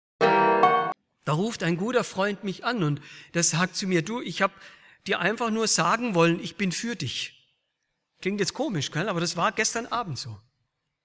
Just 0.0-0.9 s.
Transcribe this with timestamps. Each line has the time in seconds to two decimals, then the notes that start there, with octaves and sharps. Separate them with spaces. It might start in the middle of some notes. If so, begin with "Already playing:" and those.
0.21 E3 G3 A#3 A#4
0.63 F#5 C#6